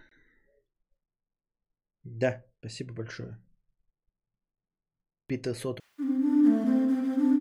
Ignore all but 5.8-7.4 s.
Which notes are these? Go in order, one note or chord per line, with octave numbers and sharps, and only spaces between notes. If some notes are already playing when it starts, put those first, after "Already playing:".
D4
C4
D4
C4
A3
C4
C4
C4
D4